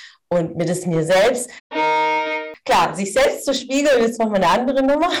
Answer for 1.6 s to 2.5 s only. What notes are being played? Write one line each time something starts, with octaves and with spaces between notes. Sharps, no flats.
D#4 A#4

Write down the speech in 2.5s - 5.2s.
Klar, sich selbst zu spiegeln ist nochmal eine andere Nummer.